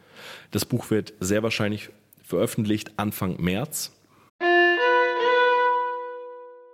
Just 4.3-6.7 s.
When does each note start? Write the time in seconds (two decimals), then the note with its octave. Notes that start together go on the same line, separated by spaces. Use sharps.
4.41 F4
4.80 B4
5.19 B4